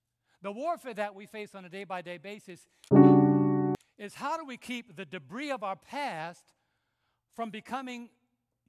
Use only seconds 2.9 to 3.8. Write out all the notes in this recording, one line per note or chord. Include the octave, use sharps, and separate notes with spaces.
C#3 G3 D4 F#4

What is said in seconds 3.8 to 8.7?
is how do we keep the debris of our past from becoming